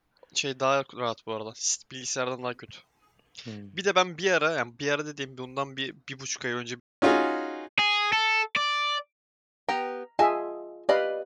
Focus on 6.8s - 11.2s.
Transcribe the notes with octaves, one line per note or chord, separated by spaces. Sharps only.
C#4 D#4 F4 F#4 G#4
G#4
A4
D5
B3 G4 G5 A#5
F4 G#4 D#5 E5 G#5 A5
G4 B4 D5 D#5 F5 B5